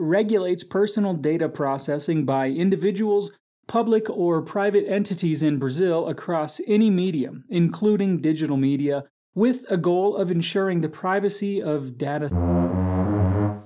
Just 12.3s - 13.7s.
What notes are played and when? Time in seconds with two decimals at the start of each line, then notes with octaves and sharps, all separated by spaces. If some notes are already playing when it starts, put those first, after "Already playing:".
12.31 F2
12.68 F#2
13.05 G#2
13.18 F#2
13.30 G#2